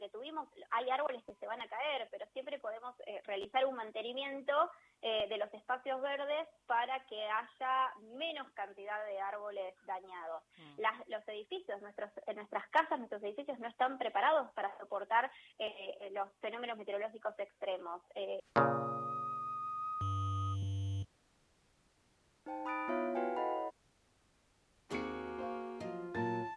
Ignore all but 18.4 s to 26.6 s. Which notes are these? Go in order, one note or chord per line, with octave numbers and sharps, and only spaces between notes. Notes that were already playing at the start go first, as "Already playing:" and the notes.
A#2 C#3 D#6
G2
D#4 C5 G5 A5
D#4 B5 D#6 F#6 A6 D7
B3 E4 F4 C#5 E5 F5
E4 F#4 B4 F5 G5 G#5
E4 A4 D#5 F#5 B5
C#5
D#2 A#3 C4 F#4 G#4 D5 C#7
C5 F5 C#6
F3 F#3 F4 D#5
A#2 F#3 A#4 A5 A6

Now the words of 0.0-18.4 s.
que tuvimos hay árboles que se van a caer, pero siempre podemos eh, realizar un mantenimiento eh, de los espacios verdes para que haya menos cantidad de árboles dañados. Mm. los edificios, nuestros, nuestras casas, nuestros edificios no están preparados para soportar los fenómenos meteorológicos extremos.